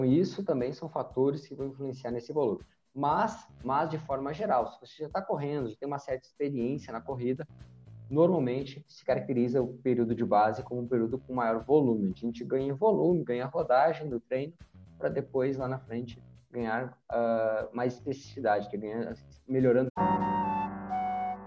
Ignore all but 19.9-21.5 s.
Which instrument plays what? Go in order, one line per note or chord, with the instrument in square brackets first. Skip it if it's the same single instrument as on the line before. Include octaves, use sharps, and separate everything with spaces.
[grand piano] A1 G2 F#3 [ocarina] A#5
[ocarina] A#5
A5
F#5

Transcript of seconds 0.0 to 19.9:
isso também são fatores que vão influenciar nesse volume. Mas, mas de forma geral, se você já está correndo, já tem uma certa experiência na corrida, normalmente se caracteriza o período de base como um período com maior volume. A gente ganha volume, ganha rodagem do treino, para depois, lá na frente, ganhar uh, mais especificidade, que ganha, melhorando